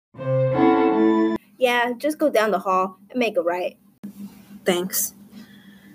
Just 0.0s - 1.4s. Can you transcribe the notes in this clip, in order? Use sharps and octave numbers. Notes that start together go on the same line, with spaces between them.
C3 C5
C4 C#4 E4 A4 F#5
A3 E4 A6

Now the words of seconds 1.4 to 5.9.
Yeah, just go down the hall and make it right. Thanks.